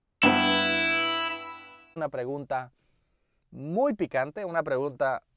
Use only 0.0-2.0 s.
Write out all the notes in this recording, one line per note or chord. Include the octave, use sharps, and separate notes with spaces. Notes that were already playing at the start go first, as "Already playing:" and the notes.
G2 B3 E4 B4